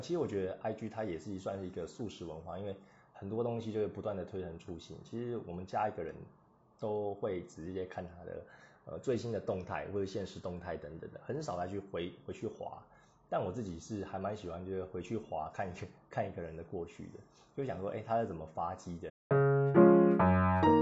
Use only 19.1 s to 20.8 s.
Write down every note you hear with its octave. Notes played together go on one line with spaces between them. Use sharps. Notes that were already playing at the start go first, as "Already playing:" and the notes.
C#3
F3 G#3 C#4 F4
F#2
D#3 A#3 A#5